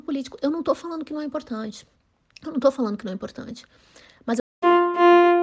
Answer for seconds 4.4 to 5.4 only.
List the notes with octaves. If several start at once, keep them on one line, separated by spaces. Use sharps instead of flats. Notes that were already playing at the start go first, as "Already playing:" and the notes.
F4
F4